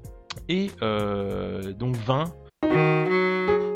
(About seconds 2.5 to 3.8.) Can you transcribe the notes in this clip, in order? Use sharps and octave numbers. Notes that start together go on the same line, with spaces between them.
D#4
D#3 F#4
F#3
G#4